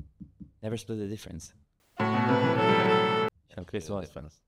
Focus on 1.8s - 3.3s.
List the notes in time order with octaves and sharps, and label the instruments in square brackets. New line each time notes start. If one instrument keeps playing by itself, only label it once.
[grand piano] A2 [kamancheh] F#4
[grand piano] B2
[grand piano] C3 [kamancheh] B4
[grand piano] E3
[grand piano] F#3 [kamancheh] A4
[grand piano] G3
F#3
[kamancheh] A4